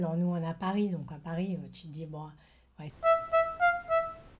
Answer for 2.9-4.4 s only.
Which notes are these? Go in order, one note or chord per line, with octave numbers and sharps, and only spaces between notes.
E5
E5
F5
E5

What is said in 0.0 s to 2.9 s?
nous, on est à Paris. Donc, à Paris, euh, tu te dis, bon, Ouais,